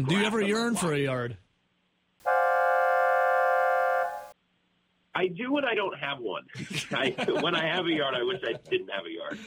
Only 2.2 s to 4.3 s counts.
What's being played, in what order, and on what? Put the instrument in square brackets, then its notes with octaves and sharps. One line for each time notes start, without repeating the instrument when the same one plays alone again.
[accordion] C5 D5 F5 F#5 G#5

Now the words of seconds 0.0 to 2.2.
Do you ever yearn for a yard?